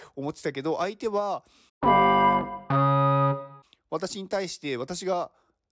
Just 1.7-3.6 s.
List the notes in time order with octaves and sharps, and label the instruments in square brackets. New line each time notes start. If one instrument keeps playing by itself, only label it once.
[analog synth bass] G1 [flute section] G4 F5 B5
[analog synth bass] C#3 [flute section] D#6